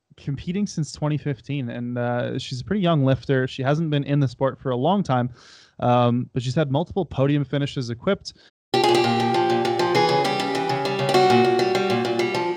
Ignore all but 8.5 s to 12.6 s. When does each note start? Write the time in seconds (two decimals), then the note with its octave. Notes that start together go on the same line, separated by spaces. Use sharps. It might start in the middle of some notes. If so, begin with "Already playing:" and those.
8.74 F3 G4
8.84 G#4
8.89 A#2
8.95 G4
9.04 A#2
9.20 F3
9.34 F3
9.50 A#2
9.65 A#2
9.79 F3
9.95 E3 G#4
10.09 C#3
10.24 G3 G4
10.40 C#3
10.55 E3
10.69 C#3
10.85 G3
10.99 C#3
11.09 G4
11.14 G3 F#4
11.30 A#2
11.44 A#2
11.59 G3
11.75 G3
11.90 A#2
12.05 A#2
12.19 G3
12.35 F3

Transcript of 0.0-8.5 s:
competing since 2015, and uh, she's a pretty young lifter. She hasn't been in the sport for a long time, um, but she's had multiple podium finishes equipped,